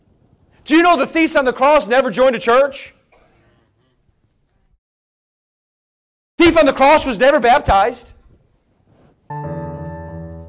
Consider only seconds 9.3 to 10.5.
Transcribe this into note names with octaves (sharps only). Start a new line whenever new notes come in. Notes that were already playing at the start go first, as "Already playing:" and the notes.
Already playing: D3 A5
E2
E2
E2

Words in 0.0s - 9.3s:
Do you know the thief on the cross never joined a church? Thief on the cross was never baptized.